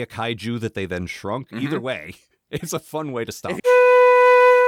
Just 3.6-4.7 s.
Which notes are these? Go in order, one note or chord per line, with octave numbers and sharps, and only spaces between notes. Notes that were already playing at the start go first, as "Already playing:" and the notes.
B4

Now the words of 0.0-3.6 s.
a kaiju that they then shrunk. Either way, it's a fun way to stop Mm-hmm.